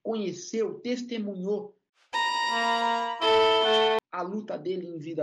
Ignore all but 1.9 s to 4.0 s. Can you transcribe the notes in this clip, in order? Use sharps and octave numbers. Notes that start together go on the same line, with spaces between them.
A#5 B5
A#3
E4 A4 G7
A3 F#5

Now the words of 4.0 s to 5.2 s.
a luta dele em vida